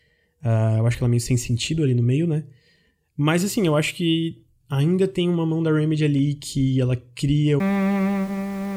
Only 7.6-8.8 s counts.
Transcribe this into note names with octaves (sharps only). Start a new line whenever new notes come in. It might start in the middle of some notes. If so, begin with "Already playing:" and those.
Already playing: G3
G3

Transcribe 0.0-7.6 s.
Uh, eu acho que ela é meio sem sentido ali no meio, né? Mas assim, eu acho que ainda tem uma mão da Remedy ali que ela cria